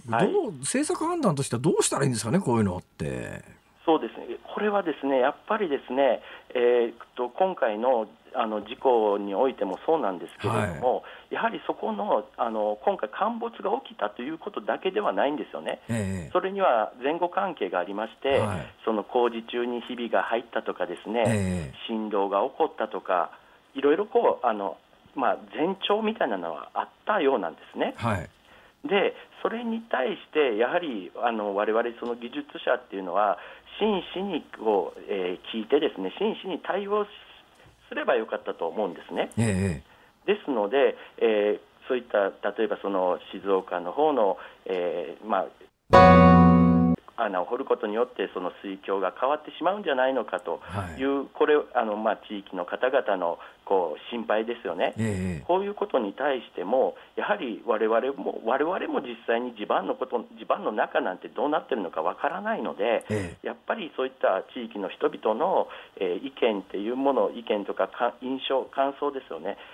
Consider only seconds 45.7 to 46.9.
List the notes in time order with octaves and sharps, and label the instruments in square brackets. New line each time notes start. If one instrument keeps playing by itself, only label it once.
[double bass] F2 [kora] B3 F#4 [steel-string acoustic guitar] C#5 F#5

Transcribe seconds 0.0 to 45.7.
どう、政策判断としてはどうしたらいいんですかね、こういうのって。そうですね、これはですねやっぱりですね、えー、と今回のあの事故においてもそうなんですけれども、はい、やはりそこのあの今回、陥没が起きたということだけではないんですよね、えー、それには前後関係がありまして、はい、その工事中にひびが入ったとか、ですね、えー、振動が起こったとか、いろいろこうあの、まあ、前兆みたいなのはあったようなんですね。はいでそれに対して、やはりあの我々その技術者っていうのは、真摯にこう、えー、聞いて、ですね真摯に対応すればよかったと思うんですね。ええ、ですので、えー、そういった例えばその静岡の方の、えーま